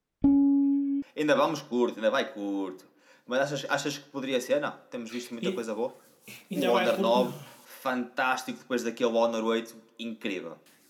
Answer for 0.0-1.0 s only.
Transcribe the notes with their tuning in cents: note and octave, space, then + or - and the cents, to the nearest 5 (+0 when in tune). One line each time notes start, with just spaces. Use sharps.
C#4 +15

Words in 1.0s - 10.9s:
Ainda vamos curto, ainda vai curto. Mas achas, achas que poderia ser? Não. Temos visto muita e, coisa boa. O Honor 9, fantástico, depois daquele Honor 8, incrível.